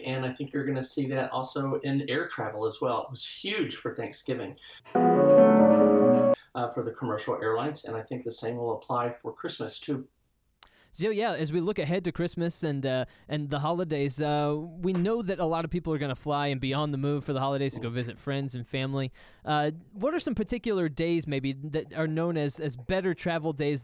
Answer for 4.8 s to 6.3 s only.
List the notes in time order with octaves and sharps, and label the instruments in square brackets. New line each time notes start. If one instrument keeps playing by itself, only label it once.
[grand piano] F3 G#3 B3 F#4
[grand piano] D3 [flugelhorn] C#5
[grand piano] F#3 A3 C#4
[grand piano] G#2 [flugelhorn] D5
[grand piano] G#3 C#4
[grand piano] B2 [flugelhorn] C#5